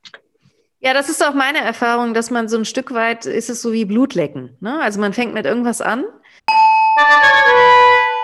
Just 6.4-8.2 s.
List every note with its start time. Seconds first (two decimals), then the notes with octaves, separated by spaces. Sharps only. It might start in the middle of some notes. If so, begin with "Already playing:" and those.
6.48 A5
6.98 D5
7.10 D5
7.23 C#5
7.35 C#5
7.47 B4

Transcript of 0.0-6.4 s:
Ja, das ist auch meine Erfahrung, dass man so ein Stück weit ist es so wie Blutlecken. Ne? Also man fängt mit irgendwas an